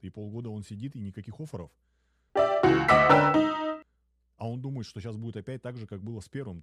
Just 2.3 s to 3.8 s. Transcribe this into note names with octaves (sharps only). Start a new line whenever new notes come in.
G4 D5 E5
C#2 E3 F#4
D2 D#5 F#5 D6 E6 B6
D3 C#4 A#4 B4 G5 E6
D#4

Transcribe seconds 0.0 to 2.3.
И полгода он сидит, и никаких офферов.